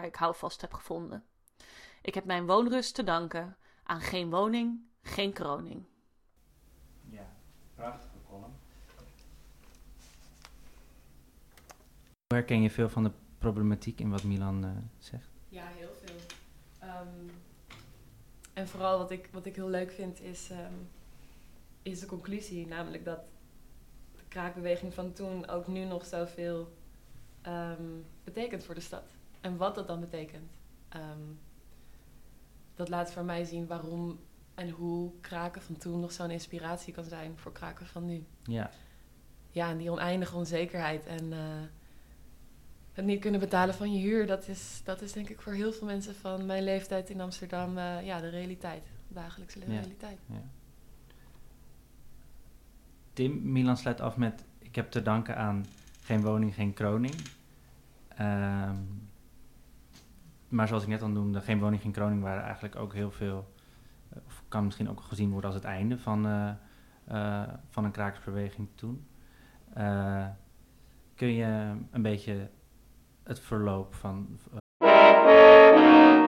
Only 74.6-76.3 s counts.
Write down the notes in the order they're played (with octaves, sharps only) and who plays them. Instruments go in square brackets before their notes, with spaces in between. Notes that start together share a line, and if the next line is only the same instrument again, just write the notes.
[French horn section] F#2 G3 G#3 E4 A#4
A#3 C#4 A4 D#5
B2 F#3 A#3 C#4 D#4